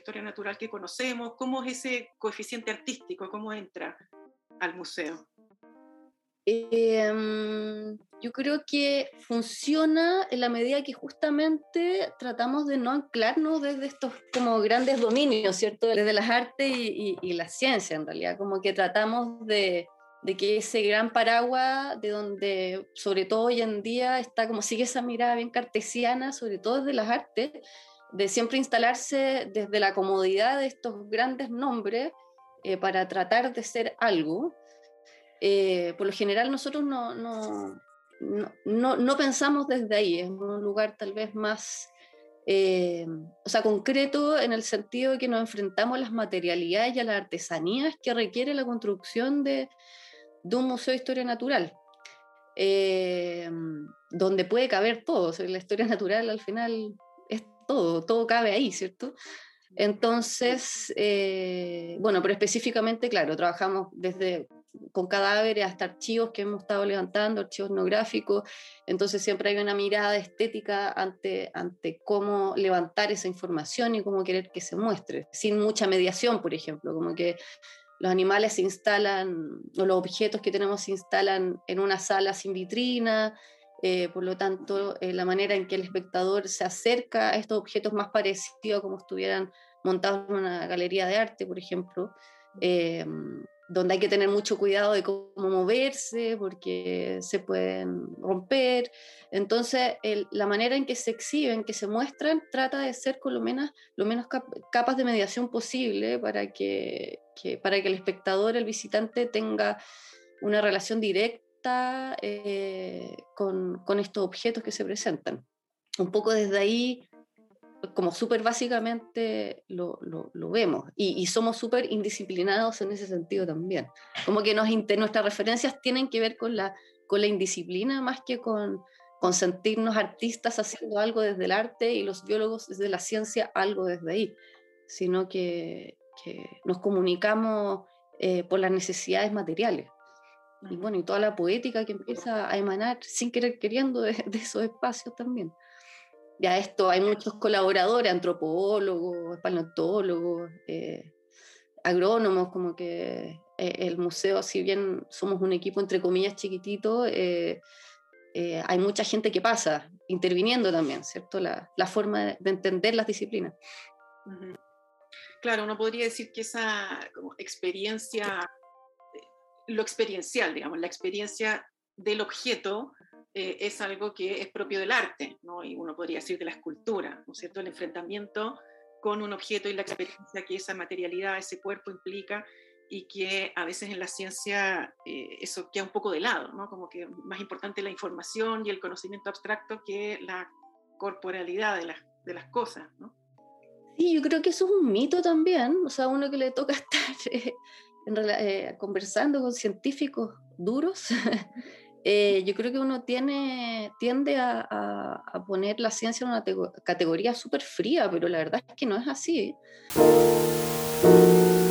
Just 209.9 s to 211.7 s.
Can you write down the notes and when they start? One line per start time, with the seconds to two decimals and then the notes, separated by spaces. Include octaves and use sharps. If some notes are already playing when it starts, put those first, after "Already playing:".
209.96 D#3 A#3 F4 A4 D#5
211.03 F3 A#3 D#4 F#4 A4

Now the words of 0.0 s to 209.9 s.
historia natural que conocemos. ¿Cómo es ese coeficiente artístico? ¿Cómo entra al museo? Em, yo creo que funciona en la medida que justamente tratamos de no anclarnos desde estos como grandes dominios, ¿cierto? Desde las artes y, y la ciencia en realidad, como que tratamos de, de que ese gran paraguas, de donde sobre todo hoy en día está como sigue esa mirada bien cartesiana, sobre todo desde las artes, de siempre instalarse desde la comodidad de estos grandes nombres eh, para tratar de ser algo. Eh, por lo general nosotros no, no, no, no, pensamos desde ahí, es un lugar tal vez más... Eh, o sea, concreto en el sentido de que nos enfrentamos a las materialidades y a las artesanías que requiere la construcción de, de un museo de historia natural, eh, donde puede caber todo. la historia natural al final es todo, todo cabe ahí, ¿cierto? Entonces, eh, bueno, pero específicamente, claro, trabajamos desde con cadáveres hasta archivos que hemos estado levantando, archivos etnográficos, entonces siempre hay una mirada estética ante, ante cómo levantar esa información y cómo querer que se muestre, sin mucha mediación, por ejemplo, como que los animales se instalan, o los objetos que tenemos se instalan en una sala sin vitrina, eh, por lo tanto, eh, la manera en que el espectador se acerca a estos objetos más parecidos como estuvieran montados en una galería de arte, por ejemplo, eh, donde hay que tener mucho cuidado de cómo moverse porque se pueden romper. Entonces, la manera en que se exhiben, que se muestran, trata de ser con lo menos, lo menos capas de mediación posible para que, para que el espectador, el visitante, tenga una relación directa eh, con, con, estos objetos que se presentan. Un poco desde ahí, como súper básicamente lo, lo, lo, vemos y, y somos súper indisciplinados en ese sentido también. Como que nos, nuestras referencias tienen que ver con la, con la indisciplina más que con, con sentirnos artistas haciendo algo desde el arte y los biólogos desde la ciencia algo desde ahí, sino que, que nos comunicamos eh, por las necesidades materiales y bueno, y toda la poética que empieza a emanar sin querer queriendo de, esos espacios también. Ya esto, hay muchos colaboradores, antropólogos, paleontólogos, eh, agrónomos, como que eh, el museo, si bien somos un equipo entre comillas chiquitito, eh, hay mucha gente que pasa interviniendo también, ¿cierto? La, la forma de entender las disciplinas. Claro, uno podría decir que esa como, experiencia lo experiencial, digamos, la experiencia del objeto eh, es algo que es propio del arte, ¿no? y uno podría decir de la escultura, ¿no es cierto? El enfrentamiento con un objeto y la experiencia que esa materialidad, ese cuerpo implica y que a veces en la ciencia eh, eso queda un poco de lado, ¿no? Como que más importante la información y el conocimiento abstracto que la corporalidad de las, de las cosas, ¿no? Sí, yo creo que eso es un mito también, o sea, uno que le toca estar eh, eh, conversando con científicos duros, eh, yo creo que uno tiene, tiende a, poner la ciencia en una categoría súper fría, pero la verdad es que no es así.